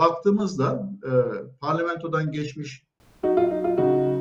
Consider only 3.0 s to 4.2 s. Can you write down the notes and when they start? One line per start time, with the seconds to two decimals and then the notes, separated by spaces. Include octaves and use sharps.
3.23 F#3 D#4 F#4
3.37 F4
3.51 F#3 D#4
3.64 F4
3.78 C#3 D#4 F#4
4.06 F#3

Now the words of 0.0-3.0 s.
baktığımızda e, parlamentodan geçmiş